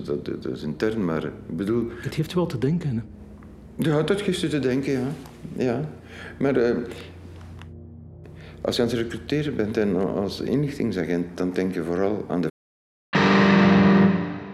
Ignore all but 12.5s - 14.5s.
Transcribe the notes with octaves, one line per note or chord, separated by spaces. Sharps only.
F3 G3 D4 G4 A4 A#4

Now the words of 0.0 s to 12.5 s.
Dat, dat, is intern, maar ik bedoel... Het geeft wel te denken, hè? Ja, dat geeft te denken, ja. ja. Maar uh, als je aan het recruteren bent en als inlichtingsagent, dan denk je vooral aan de